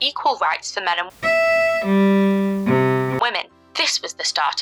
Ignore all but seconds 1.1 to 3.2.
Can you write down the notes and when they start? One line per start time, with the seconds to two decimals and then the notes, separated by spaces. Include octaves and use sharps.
1.24 E5
1.86 G3
2.67 C3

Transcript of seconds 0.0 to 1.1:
equal rights for men and